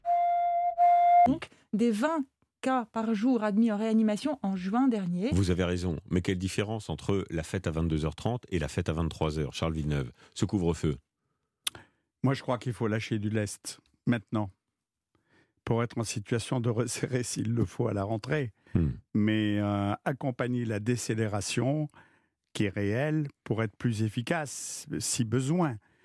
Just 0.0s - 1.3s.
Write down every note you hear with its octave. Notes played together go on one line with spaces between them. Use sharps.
F5
F5